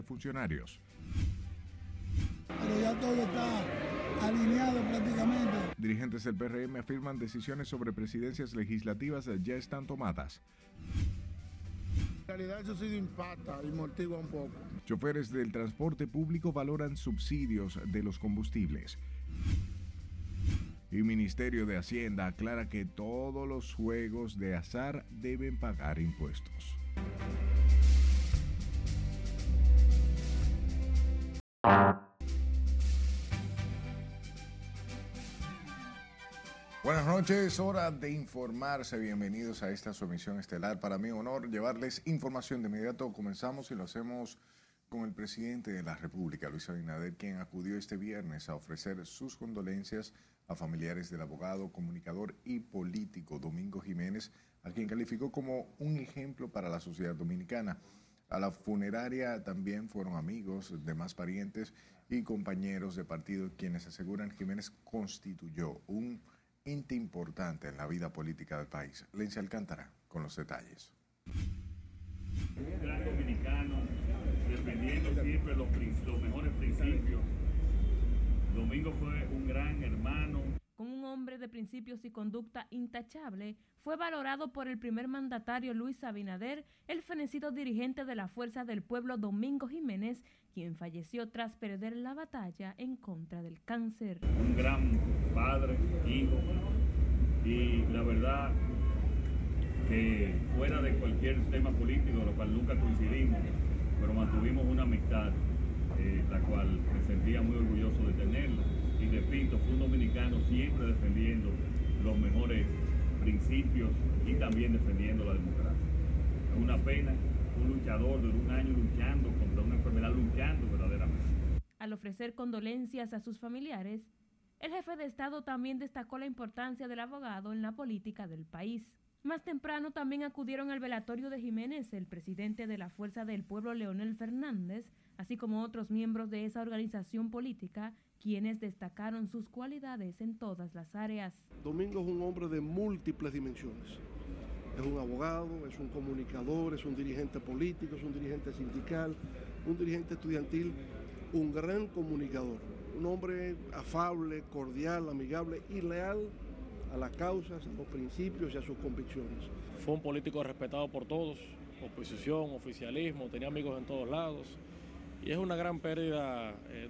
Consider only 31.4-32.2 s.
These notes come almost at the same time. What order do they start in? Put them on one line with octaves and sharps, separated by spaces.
A#2 G2 G3 G#3